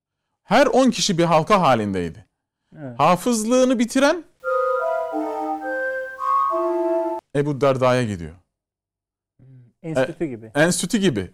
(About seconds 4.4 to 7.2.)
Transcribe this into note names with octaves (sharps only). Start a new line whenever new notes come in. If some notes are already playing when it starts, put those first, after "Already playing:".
B4 C5 D#6 F6
B4 E5 F5 B5
D#4 A4 G5
C5 G6
C6 C#6 D#6
E4 F4 E5 A5